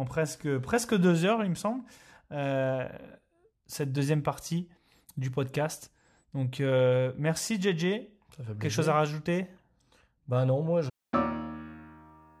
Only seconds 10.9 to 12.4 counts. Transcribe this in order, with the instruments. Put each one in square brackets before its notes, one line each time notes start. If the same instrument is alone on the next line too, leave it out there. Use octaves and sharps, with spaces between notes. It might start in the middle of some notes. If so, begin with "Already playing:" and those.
[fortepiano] D#2 F4 C#5 D5 E6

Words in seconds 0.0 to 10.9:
presque, presque deux heures, il me semble, euh, cette deuxième partie du podcast. Donc, euh, merci JJ. Quelque chose à rajouter? Ben non, moi je